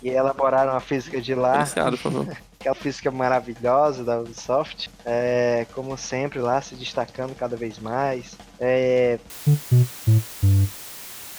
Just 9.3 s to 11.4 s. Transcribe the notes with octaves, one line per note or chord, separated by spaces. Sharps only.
D3
B2
A2
G2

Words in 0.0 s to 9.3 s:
E elaboraram a física de lá. Diferenciado, por favor. aquela física maravilhosa da Ubisoft, é, como sempre lá se destacando cada vez mais, é,